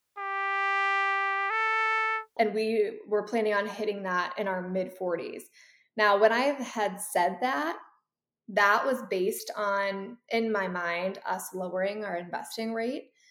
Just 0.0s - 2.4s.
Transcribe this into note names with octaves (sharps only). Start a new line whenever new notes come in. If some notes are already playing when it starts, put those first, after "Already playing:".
G4
A4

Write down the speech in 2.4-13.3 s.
And we were planning on hitting that in our mid 40s. Now, when I had said that, that was based on, in my mind, us lowering our investing rate